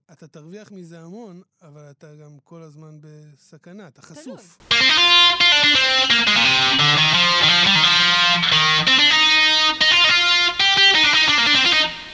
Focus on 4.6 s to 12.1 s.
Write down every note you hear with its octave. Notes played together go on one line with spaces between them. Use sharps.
A#3
C4
D#4
F4
F4
D4
D4
C4
A#3
G#3
A#2
C3
D3
D#3
F3
D#3
F3
G3
D#3
F3
D#3
C4
D4
D#4
D#4
F4
D#4
F4
G4
G4
D#4
D4
D#4
D4
A#3
D4
C4
F4
D#4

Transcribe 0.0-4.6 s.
אתה תרוויח מזה המון, אבל אתה גם כל הזמן בסכנה, אתה חשוף.